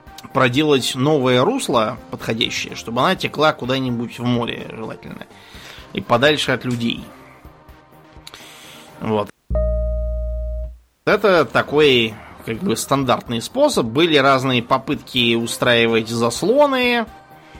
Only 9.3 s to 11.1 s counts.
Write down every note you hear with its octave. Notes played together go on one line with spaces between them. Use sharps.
A#1 D#5